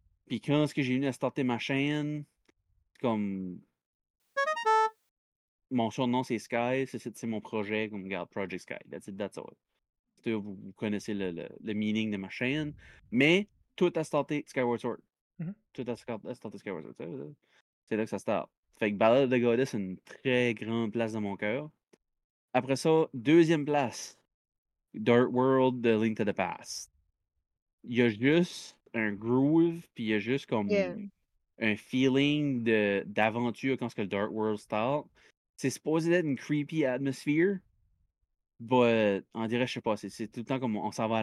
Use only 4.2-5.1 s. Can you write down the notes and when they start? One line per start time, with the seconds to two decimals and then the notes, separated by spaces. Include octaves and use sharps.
4.37 C#5
4.47 D#5
4.56 A#5
4.66 A4